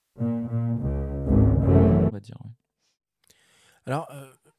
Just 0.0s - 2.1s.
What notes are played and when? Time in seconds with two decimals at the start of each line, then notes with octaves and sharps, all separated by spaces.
0.18 A#2
0.49 A#2
0.80 C#2
1.26 G#1 C#2
1.62 G#1 F#2 C3 E3 F#3 A3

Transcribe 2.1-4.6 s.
va dire. Alors, euh,